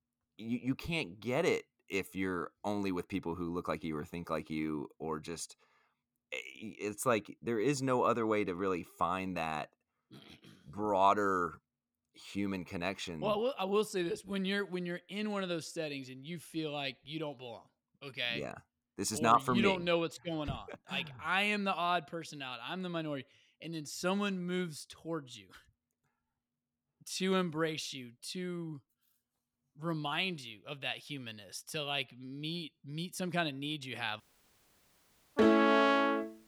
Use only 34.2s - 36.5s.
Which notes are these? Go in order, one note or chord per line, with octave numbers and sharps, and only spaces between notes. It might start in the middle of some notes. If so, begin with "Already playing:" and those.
A3 C#4 E4